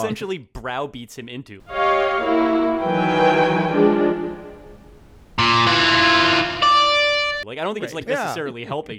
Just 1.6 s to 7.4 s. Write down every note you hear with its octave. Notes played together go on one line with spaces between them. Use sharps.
G4 C#5 D#5 F5
A#3 E4 F#4
D#3 E3 F#3 B4 G5 G#5
F3 G#3 D4
A#2
E3 F4
D5